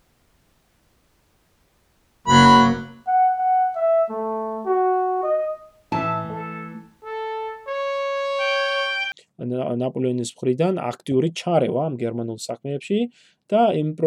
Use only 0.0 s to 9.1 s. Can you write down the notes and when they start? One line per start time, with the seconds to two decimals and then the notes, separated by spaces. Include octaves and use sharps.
2.27 F#1 F#3 A#3 B5
3.07 F#5
3.39 F#5
3.76 E5
4.10 A3
4.66 F#4
5.23 D#5
5.92 A2 E3 E5 A5
6.30 A3 A4
7.05 A4
7.68 C#5
8.40 G5